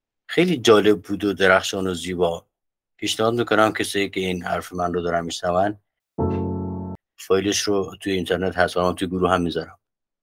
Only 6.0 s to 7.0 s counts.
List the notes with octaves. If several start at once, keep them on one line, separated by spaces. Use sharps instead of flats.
F#1 F#2 C#3 F#3 A3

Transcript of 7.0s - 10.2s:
فایلش رو توی اینترنت هست و توی گروه هم می‌ذارم.